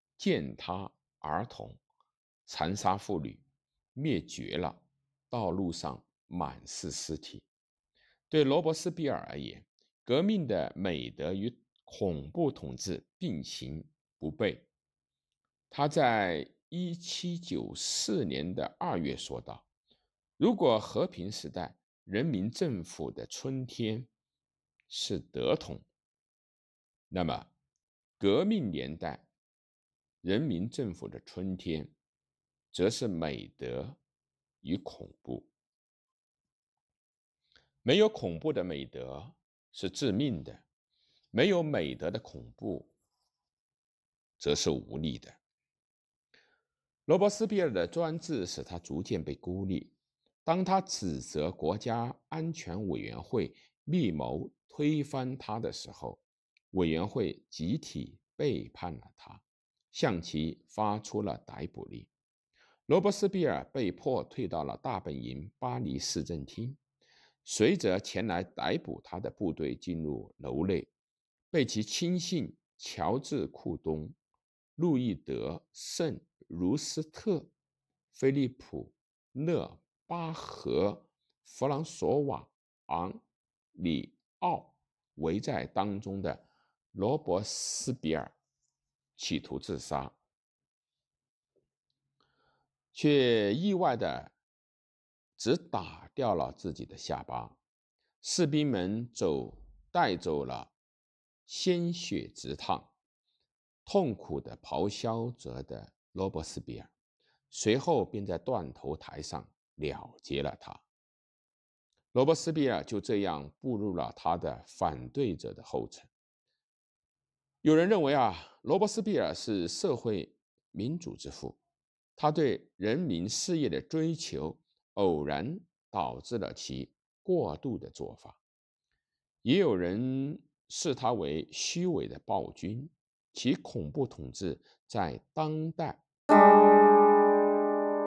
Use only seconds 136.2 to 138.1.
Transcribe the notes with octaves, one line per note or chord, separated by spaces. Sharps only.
G3 G#3 D4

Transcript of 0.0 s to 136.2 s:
践踏儿童，残杀妇女，灭绝了。道路上满是尸体。对罗伯斯庇尔而言，革命的美德与恐怖统治并行不悖。他在一七九四年的二月说道：“如果和平时代人民政府的春天是德统，那么。”革命年代，人民政府的春天，则是美德与恐怖。没有恐怖的美德是致命的，没有美德的恐怖，则是无力的。罗伯斯庇尔的专制使他逐渐被孤立。当他指责国家安全委员会密谋推翻他的时候，委员会集体背叛了他，向其发出了逮捕令。罗伯斯庇尔被迫退到了大本营巴黎市政厅。随着前来逮捕他的部队进入楼内，被其亲信乔治·库东、路易德·圣·卢斯特、菲利普·勒巴和弗朗索瓦·昂里奥围在当中的。罗伯斯比尔企图自杀，却意外的只打掉了自己的下巴。士兵们走带走了，鲜血直淌，痛苦的咆哮着的罗伯斯比尔，随后便在断头台上了结了他。罗伯斯庇尔就这样步入了他的反对者的后尘。有人认为啊，罗伯斯庇尔是社会民主之父，他对人民事业的追求偶然导致了其过度的做法。也有人视他为虚伪的暴君，其恐怖统治在当代